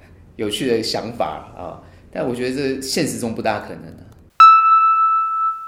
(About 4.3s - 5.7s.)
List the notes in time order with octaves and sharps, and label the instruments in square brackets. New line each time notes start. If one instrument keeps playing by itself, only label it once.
[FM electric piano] E6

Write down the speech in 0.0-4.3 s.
有趣的想法啊。但我觉得这现实中不大可能的，